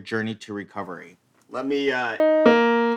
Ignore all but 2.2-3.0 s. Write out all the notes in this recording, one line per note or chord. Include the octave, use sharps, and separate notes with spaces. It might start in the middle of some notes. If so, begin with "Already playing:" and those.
Already playing: D#4
A#3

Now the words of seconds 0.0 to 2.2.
journey to recovery. Let me uh,